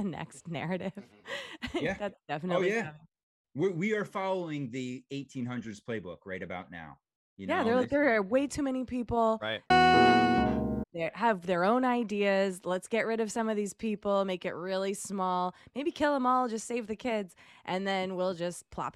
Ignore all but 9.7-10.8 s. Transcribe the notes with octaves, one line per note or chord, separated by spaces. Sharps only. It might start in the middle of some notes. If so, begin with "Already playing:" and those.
Already playing: E2 B3 F#4
A#2 F#3 B3 E4 G#4
C#2 B2 A#3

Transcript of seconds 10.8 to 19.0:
They have their own ideas. Let's get rid of some of these people, make it really small. Maybe kill them all, just save the kids, and then we'll just plop